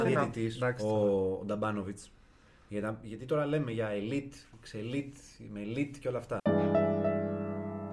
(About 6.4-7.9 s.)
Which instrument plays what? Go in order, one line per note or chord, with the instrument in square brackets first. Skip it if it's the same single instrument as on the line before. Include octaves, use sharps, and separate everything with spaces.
[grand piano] G2 E3 G#3 [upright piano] D5
[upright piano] E5
E5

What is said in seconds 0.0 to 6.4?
σαν Είναι- διαιτητής, εντάξει, ο, ο Νταμπάνοβιτς, για να- γιατί τώρα λέμε για elite, ξελίτ, με elite και όλα αυτά.